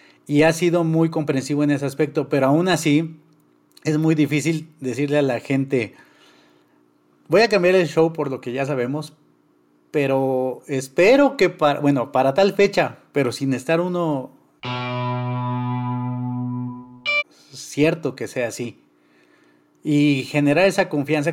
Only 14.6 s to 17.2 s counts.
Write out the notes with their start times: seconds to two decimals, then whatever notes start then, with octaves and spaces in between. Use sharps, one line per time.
14.65 B2
17.07 D5